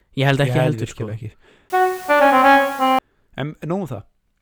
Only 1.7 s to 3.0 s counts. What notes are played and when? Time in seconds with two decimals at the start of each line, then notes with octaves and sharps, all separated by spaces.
1.73 F#4
2.09 D4
2.21 C#4
2.32 C4
2.44 C#4
2.80 C4